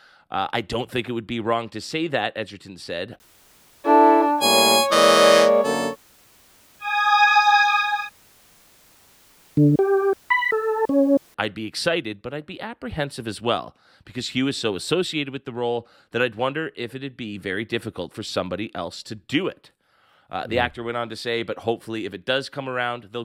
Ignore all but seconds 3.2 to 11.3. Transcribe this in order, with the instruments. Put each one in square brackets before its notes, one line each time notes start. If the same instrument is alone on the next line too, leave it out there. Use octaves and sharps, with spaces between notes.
[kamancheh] D4 [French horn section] E4 A4
[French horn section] A2 G3 A#3 [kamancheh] C#5 [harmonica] G#5
[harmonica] E3 D#5 [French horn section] G#3 A#3 D5
[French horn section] F#2 D3 A#3 [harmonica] A4
[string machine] G#5 D#6
[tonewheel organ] D3
G4
B5
A4
C#4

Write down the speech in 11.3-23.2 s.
I'd be excited, but I'd be apprehensive as well, because Hugh is so associated with the role that I'd wonder if it'd be very difficult for somebody else to do it. Uh, the actor went on to say, but hopefully, if it does come around, they'll